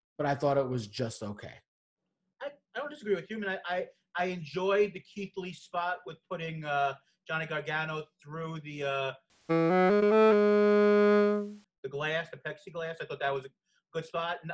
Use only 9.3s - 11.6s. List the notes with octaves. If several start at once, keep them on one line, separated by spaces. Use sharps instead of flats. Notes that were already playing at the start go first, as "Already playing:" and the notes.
E3
F#3
G#3
G#3
A3
G#3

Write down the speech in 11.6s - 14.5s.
the glass, the plexiglass. I thought that was good spot.